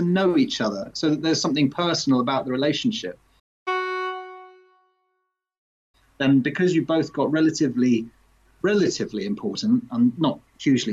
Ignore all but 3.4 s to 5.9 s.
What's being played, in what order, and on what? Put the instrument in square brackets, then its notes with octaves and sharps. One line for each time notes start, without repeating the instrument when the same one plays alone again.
[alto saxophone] F#4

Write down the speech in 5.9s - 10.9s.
then because you both got relatively relatively important and not hugely